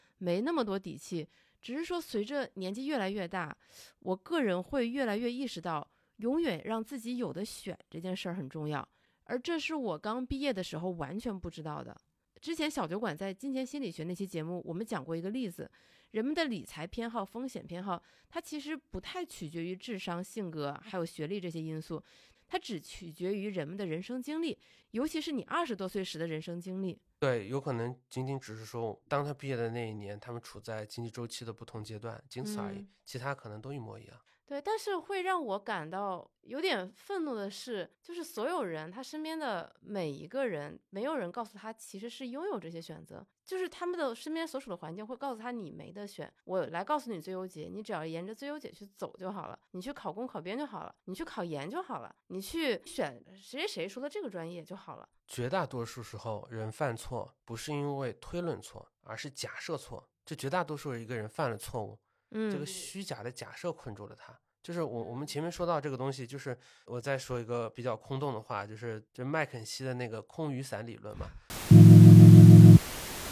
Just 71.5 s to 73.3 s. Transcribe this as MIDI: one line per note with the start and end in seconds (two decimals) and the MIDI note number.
71.71 72.76 45
71.71 72.76 51
71.71 72.76 53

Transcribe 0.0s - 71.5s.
没那么多底气只是说随着年纪越来越大，我个人会越来越意识到，永远让自己有的选这件事儿很重要。而这是我刚毕业的时候完全不知道的。之前小酒馆在金钱心理学那期节目，我们讲过一个例子：人们的理财偏好、风险偏好，它其实不太取决于智商、性格还有学历这些因素，它只取决于人们的人生经历，尤其是你二十多岁时的人生经历。对，有可能仅仅只是说，当他毕业的那一年，他们处在经济周期的不同阶段，仅此而已，其他可能都一模一样。对，但是会让我感到有点愤怒的是，就是所有人他身边的每一个人，没有人告诉他其实是拥有这些选择，就是他们的身边所处的环境会告诉他你没得选。我来告诉你最优解，你只要沿着最优解去走就好了，你去考公考编就好了，你去考研就好了，你去选谁谁谁说的这个专业就好了。绝大多数时候，人犯错不是因为推论错，而是假设错。就绝大多数一个人犯了错误。嗯，这个虚假的假设困住了他。就是我我们前面说到这个东西，就是我再说一个比较空洞的话，就是就麦肯锡的那个空雨伞理论嘛。